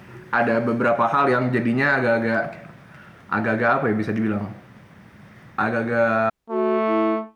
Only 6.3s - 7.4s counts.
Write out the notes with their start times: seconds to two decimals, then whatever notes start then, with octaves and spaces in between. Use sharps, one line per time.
6.50 A3 F#4
6.87 E4